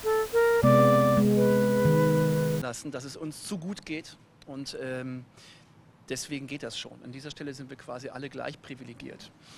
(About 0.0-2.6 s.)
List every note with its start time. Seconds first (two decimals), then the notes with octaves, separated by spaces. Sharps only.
0.04 A4
0.33 A#4
0.63 C3 G#3 B3 D5
1.17 G#3
1.36 B4
1.85 D#3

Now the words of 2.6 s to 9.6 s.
lassen, dass es uns zu gut geht und ähm, deswegen geht das schon. An dieser Stelle sind wir quasi alle gleich privilegiert.